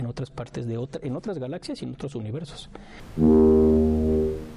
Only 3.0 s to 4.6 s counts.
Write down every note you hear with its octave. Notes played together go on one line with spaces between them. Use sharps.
D#2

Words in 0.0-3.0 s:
en otras partes de otra, en otras galaxias y en otros universos.